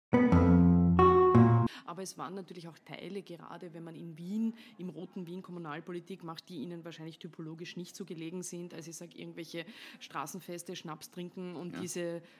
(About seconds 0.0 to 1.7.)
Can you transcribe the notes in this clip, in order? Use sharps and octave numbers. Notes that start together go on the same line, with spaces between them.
B3
F2
F#4
A#2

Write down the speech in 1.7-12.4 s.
Aber es waren natürlich auch Teile, gerade wenn man in Wien, im roten Wien Kommunalpolitik macht, die Ihnen wahrscheinlich typologisch nicht so gelegen sind. Also ich sage, irgendwelche Straßenfeste, Schnaps trinken und ja. diese